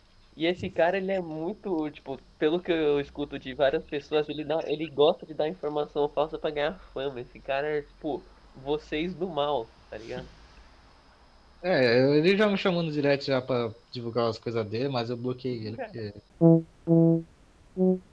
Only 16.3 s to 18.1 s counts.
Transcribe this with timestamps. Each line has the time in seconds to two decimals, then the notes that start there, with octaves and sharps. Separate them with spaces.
16.42 E3
16.88 E3
17.78 F#3